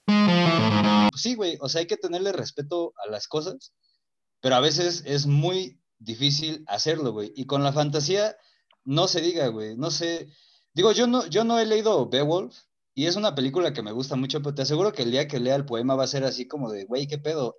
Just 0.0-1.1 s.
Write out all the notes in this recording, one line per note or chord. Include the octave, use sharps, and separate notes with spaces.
G#3
F3
E3
A2
G#2
G#2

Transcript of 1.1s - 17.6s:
pues sí, güey, o sea, hay que tenerle respeto a las cosas, pero a veces es muy difícil hacerlo, güey. Y con la fantasía no se diga, güey, no sé. Digo, yo no, yo no he leído Beowulf y es una película que me gusta mucho, pero te aseguro que el día que lea el poema va a ser así como de, güey, ¿qué pedo?